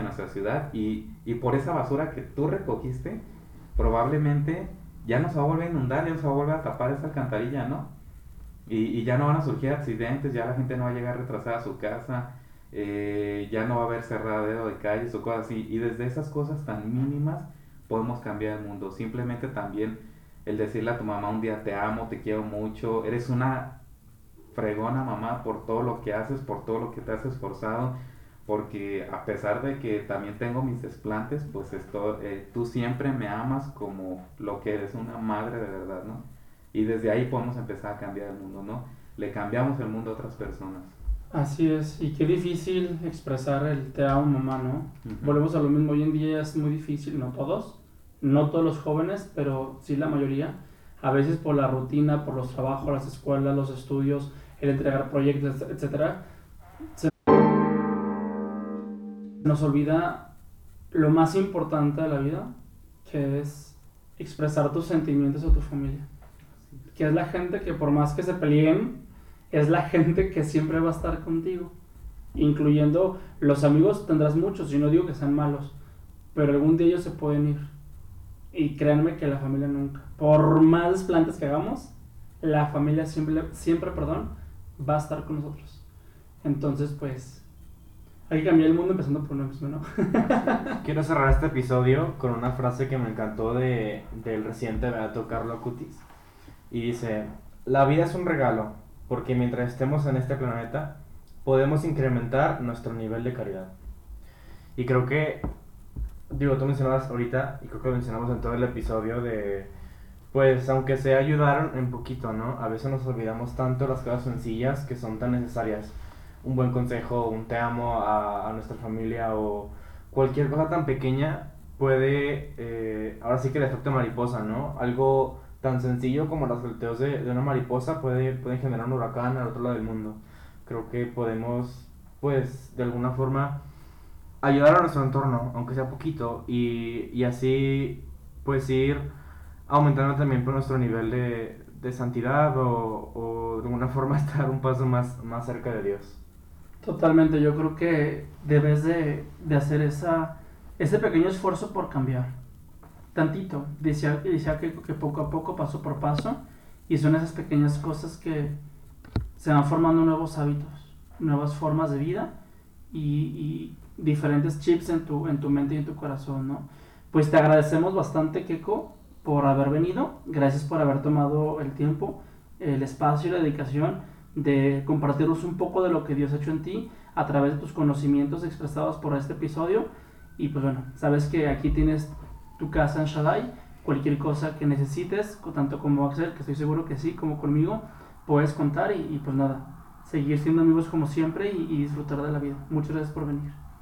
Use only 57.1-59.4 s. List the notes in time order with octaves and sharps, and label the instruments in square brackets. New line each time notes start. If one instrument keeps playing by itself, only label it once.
[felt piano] D#2 [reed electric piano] G#3 D4 A#4 [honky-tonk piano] G4 A4 C6